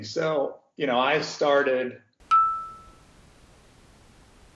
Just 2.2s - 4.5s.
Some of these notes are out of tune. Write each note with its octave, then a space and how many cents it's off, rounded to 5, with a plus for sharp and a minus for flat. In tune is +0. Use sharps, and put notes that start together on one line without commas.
E6 +0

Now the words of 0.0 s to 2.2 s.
So you know, I started